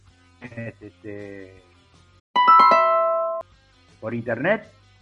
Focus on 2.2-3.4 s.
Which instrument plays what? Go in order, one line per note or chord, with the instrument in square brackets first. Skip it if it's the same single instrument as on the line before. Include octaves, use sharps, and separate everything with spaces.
[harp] B5
E6
C6
E5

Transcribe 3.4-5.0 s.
por internet,